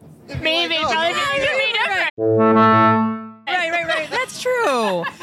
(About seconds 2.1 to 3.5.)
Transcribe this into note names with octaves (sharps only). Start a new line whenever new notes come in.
A2
A3
A3
A2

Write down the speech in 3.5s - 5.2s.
Right, right, right, right. True.